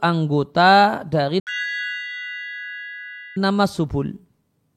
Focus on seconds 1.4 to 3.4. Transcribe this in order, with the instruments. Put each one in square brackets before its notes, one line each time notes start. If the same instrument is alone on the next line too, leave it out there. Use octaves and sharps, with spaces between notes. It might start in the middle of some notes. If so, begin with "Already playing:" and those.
[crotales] F#6 G#6 B6 F7